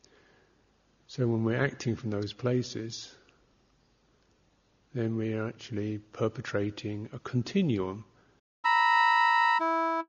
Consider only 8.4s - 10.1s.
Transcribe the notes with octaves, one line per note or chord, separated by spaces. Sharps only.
A#5 B5 E6
E4